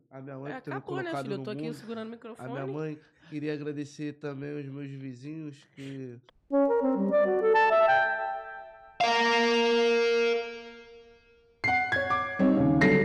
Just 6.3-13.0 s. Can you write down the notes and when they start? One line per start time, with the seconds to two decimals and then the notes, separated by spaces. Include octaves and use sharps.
6.53 C#4
6.69 A#4
6.82 C4
6.97 G3
7.12 D5
7.26 F#4
7.42 A4
7.55 A5
7.71 E5
7.88 G5
9.01 A#4 F5
11.64 F#5 C7
11.92 C#5 G#6
12.10 D6
12.39 G3 C4 D#4 C#5
12.57 D#2 C#3
12.81 D3 F#3 G3 A4 A#6 C7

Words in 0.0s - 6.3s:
A minha mãe É, me acabou, né, filho? Eu tô aqui mundo. segurando o A microfone. minha mãe. Queria agradecer também os meus vizinhos que.